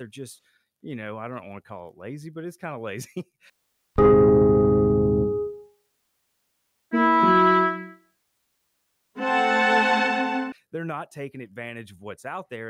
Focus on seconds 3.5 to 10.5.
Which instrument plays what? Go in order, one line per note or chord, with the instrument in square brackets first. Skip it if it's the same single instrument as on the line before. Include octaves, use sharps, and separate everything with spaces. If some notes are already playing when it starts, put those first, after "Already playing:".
[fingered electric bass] D#1 G#2 C3 [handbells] G#4
[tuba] A#3 [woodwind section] E4
[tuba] F#3
[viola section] A3 C4 F#5 A5